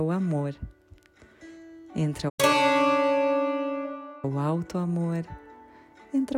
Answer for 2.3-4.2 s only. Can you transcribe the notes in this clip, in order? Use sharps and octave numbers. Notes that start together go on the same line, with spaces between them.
C#4 D4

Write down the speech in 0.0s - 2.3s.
o amor, entra